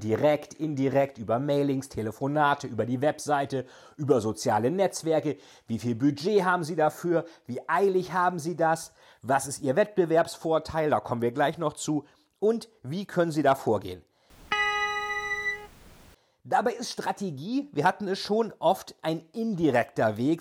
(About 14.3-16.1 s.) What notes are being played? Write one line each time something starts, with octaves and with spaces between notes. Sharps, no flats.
G#4 B6